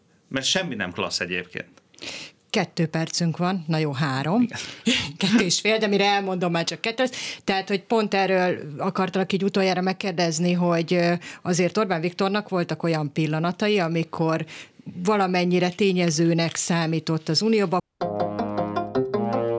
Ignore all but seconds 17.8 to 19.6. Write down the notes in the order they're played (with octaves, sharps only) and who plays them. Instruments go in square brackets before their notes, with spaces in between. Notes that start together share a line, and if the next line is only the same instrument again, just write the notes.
[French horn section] G#2 [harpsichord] F3
[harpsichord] F3
A#3
F3
F4
C3
[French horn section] A#2 [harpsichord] G#3
[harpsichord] C4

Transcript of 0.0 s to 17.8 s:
mert semmi nem klassz egyébként. Kettő percünk van, na jó, három. Igen. Kettő és fél, de mire elmondom, már csak kettő Tehát, hogy pont erről akartalak így utoljára megkérdezni, hogy azért Orbán Viktornak voltak olyan pillanatai, amikor valamennyire tényezőnek számított az Unióba,